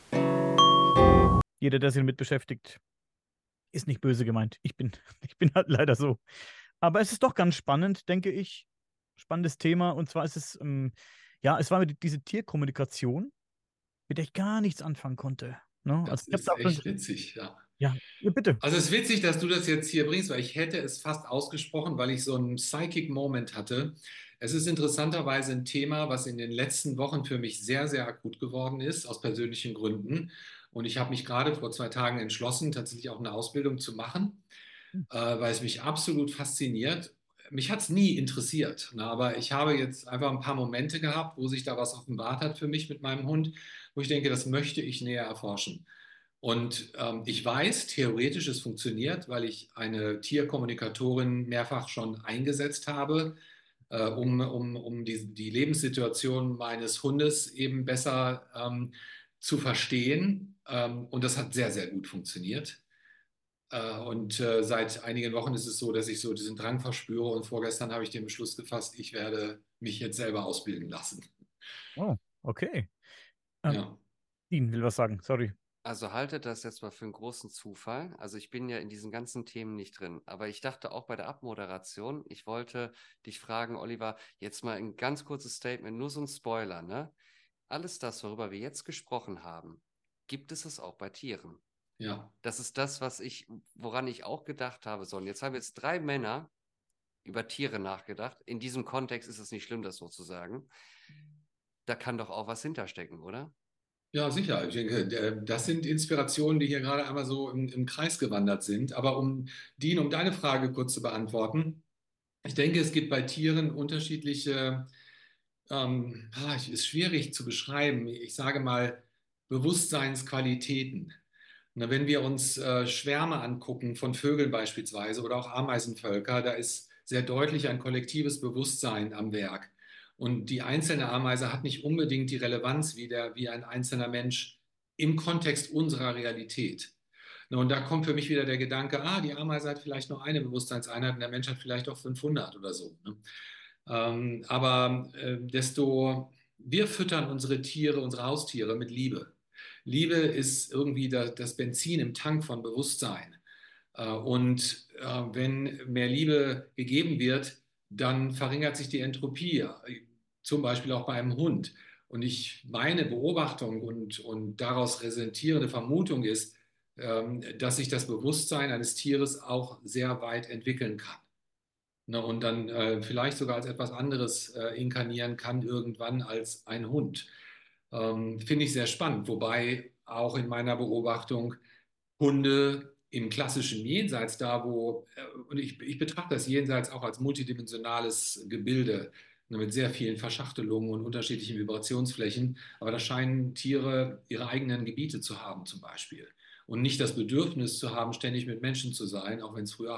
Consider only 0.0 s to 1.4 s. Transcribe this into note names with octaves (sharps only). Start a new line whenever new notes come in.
C#3 E3 F#3
C#6
F1 B1 F3 G4 G#4